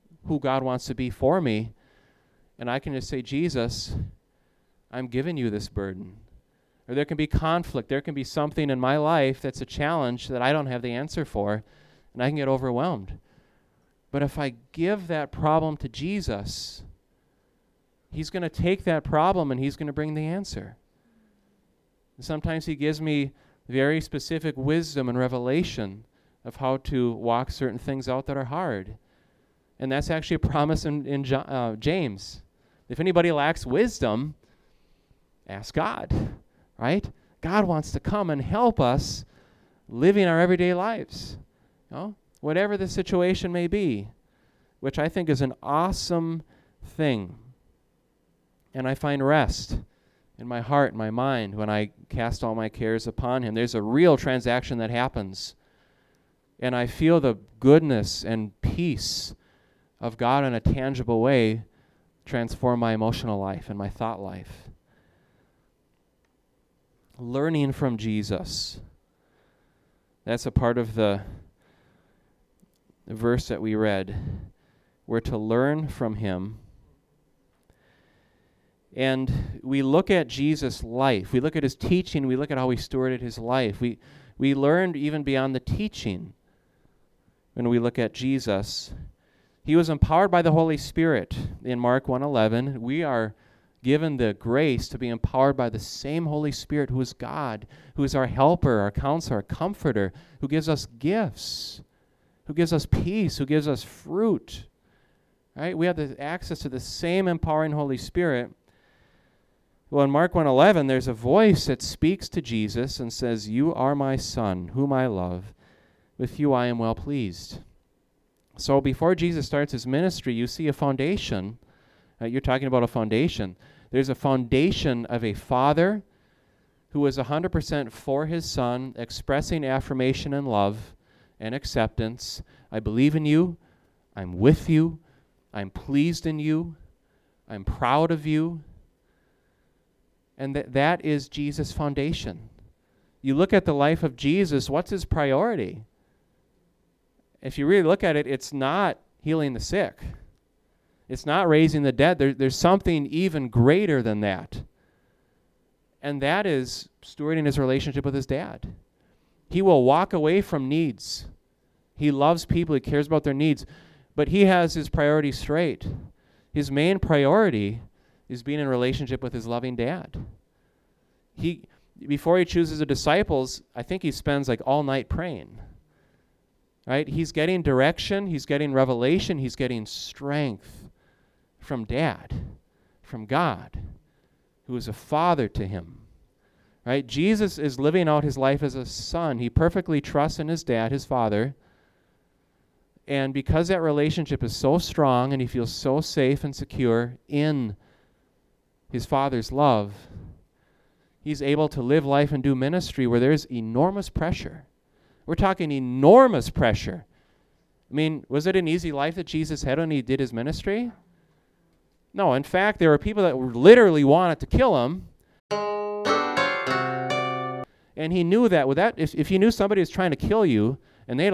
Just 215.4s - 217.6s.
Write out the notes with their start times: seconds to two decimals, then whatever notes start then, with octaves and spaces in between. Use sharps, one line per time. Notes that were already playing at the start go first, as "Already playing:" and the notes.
215.51 G#3
216.05 B3 D4 F#4 G4 A4
216.37 F4 C5 C#5 F5
216.67 C3 F#4
217.10 D5